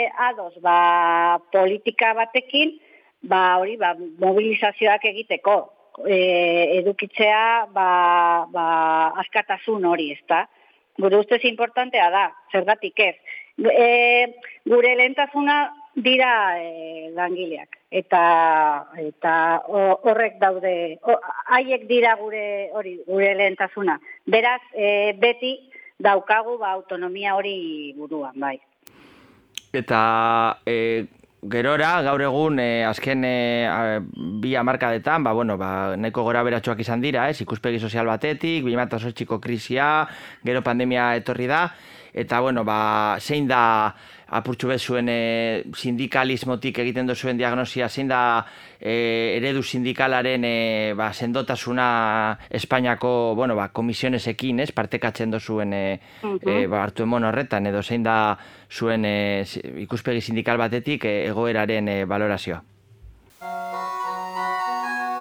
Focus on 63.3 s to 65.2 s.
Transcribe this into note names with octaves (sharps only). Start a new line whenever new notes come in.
F#3 F5
F#4 B4
B5
F#3 A#5
F#4 B5
A#5
B3
G#5
F#4